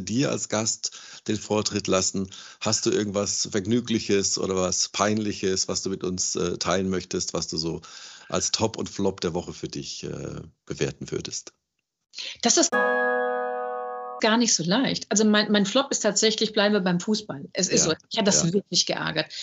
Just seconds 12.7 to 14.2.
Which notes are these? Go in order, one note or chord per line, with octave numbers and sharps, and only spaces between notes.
B3 C#5 D#5 G#5